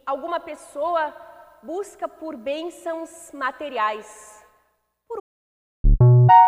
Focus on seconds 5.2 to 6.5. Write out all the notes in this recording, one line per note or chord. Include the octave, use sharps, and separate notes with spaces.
D1
B2
F#5 A#5